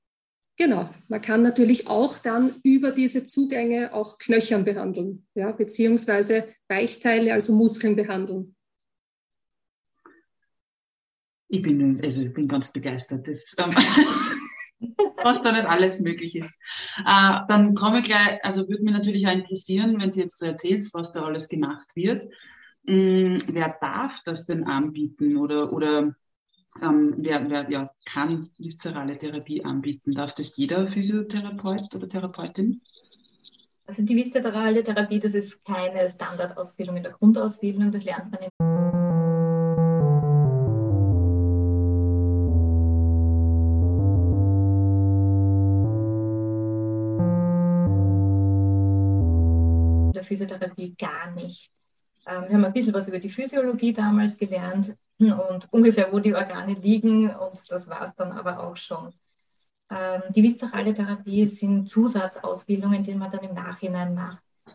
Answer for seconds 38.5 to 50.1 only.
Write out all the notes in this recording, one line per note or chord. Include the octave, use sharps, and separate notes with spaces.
E3
F3
F3
E3
E3
D3
D3
C3
A2
G2
F2
E2
F2
G2
F2
G2
A2
F3
G2
E2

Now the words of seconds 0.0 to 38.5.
Genau, man kann natürlich auch dann über diese Zugänge auch Knöchern behandeln, ja, beziehungsweise Weichteile, also Muskeln behandeln. Ich bin, also ich bin ganz begeistert, das, ähm, was da nicht alles möglich ist. Äh, dann komme ich gleich, also würde mich natürlich auch interessieren, wenn Sie jetzt so erzählt, was da alles gemacht wird. Ähm, wer darf das denn anbieten oder, oder ähm, wer, wer ja, kann viszerale Therapie anbieten? Darf das jeder Physiotherapeut oder Therapeutin? Also die viszerale Therapie, das ist keine Standardausbildung in der Grundausbildung, das lernt man in